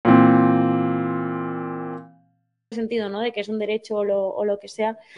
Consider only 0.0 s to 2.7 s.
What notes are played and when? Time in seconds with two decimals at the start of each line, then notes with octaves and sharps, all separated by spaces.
0.05 A#2 E3 C4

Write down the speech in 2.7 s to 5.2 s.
sentido, ¿no? De que es un derecho o lo, o lo que sea.